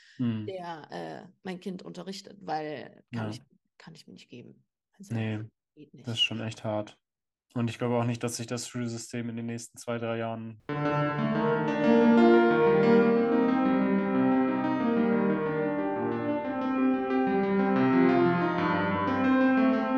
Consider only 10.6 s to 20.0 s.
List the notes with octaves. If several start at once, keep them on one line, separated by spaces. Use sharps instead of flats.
D3
D3
D3
A3
D#3
D#3
D4
A#3
A#3
F4
A#4
D#3
G3
A#3
A#3
C4
D#4
C4
G3
G3
C4
C3
C4
D#4
D#4
A#3
G3
D#3
D#3
D4
D4
G4
A#2
D4
D4
C4
C4
G4
C4
G4
G3
G3
C4
C3
F3
F4
F3
D#4
G2
G2
G2
C4
C5
C4
A3
C4